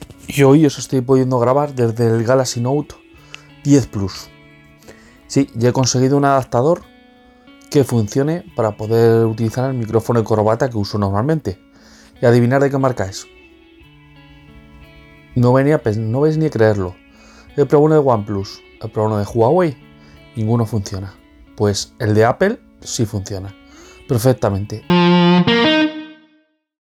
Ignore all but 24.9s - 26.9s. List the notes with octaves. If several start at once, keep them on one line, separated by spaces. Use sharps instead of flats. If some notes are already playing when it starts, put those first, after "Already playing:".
Already playing: F3
A#3
D#4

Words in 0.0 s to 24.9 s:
y, hoy os estoy pudiendo grabar desde el Galaxy Note 10 Plus. Sí, ya he conseguido un adaptador que funcione para poder utilizar el micrófono de corbata que uso normalmente. Y adivinar de qué marca es. No venía, no vais ni a creerlo. He probado uno de OnePlus, he probado uno de Huawei, ninguno funciona. Pues el de Apple sí funciona. Perfectamente.